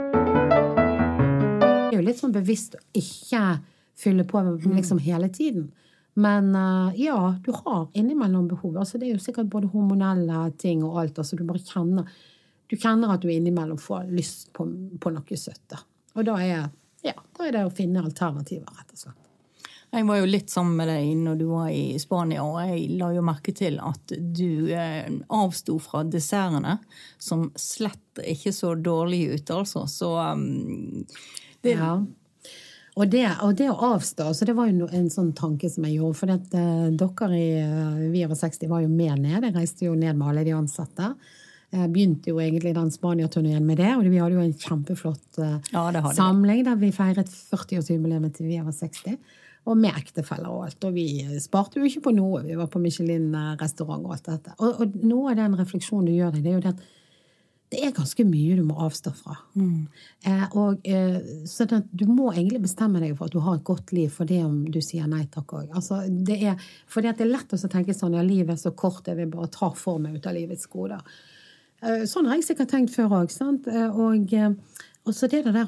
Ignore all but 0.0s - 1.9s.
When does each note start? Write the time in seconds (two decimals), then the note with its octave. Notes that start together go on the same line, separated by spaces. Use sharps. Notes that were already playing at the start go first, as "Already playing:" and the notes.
Already playing: C#4
0.13 E2 A4
0.27 A4
0.34 D3 B4
0.51 E5
0.55 A3 D5
0.77 E2 E5
0.99 E2
1.19 C#3
1.40 G#3
1.61 B3 D5